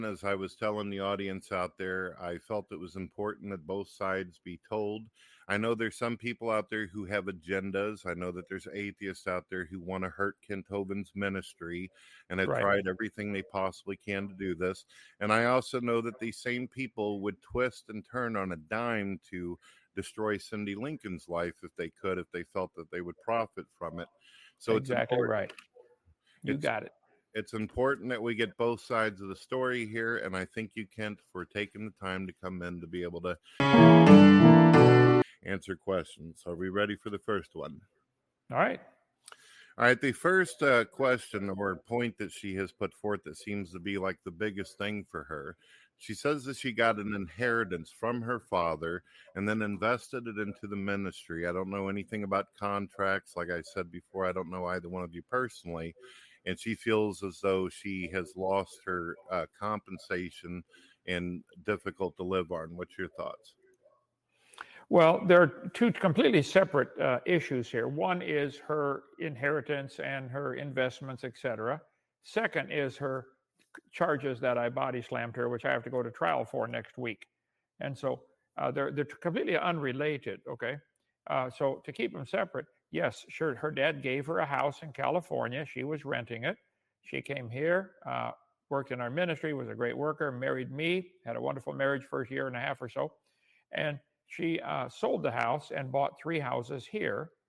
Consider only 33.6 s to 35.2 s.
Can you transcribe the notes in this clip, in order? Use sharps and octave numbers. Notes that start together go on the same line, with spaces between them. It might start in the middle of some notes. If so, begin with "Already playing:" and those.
Already playing: C#3 C#4
E3 A#3
G2 D3 D4
E3 A#3
B2 D3 D4
F#4